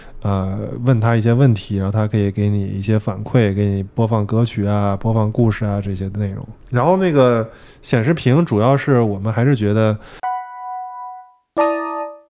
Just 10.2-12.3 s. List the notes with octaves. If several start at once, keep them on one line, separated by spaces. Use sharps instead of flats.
F#5 B5
E4 D5 A5 A#5 D#6